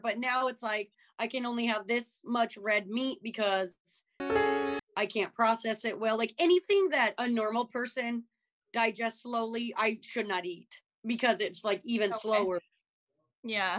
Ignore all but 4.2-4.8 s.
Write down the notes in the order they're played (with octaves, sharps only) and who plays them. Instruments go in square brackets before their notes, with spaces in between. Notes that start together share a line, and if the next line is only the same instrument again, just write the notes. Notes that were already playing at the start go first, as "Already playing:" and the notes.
Already playing: [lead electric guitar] C#4 [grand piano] F#4
[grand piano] A4
G#4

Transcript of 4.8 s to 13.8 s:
I can't process it well. Like anything that a normal person digests slowly, I should not eat because it's like even okay. slower. Yeah.